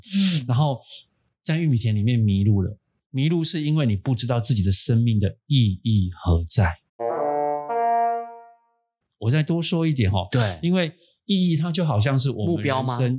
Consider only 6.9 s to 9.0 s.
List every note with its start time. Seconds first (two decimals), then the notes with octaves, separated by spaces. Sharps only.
6.99 A#2
7.10 E3
7.17 D3
7.69 A#3